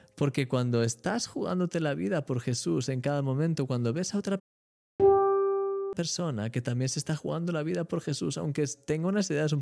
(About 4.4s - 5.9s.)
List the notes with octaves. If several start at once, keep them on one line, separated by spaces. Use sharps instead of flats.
G4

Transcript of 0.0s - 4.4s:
Porque cuando estás jugándote la vida por Jesús en cada momento, cuando ves a otra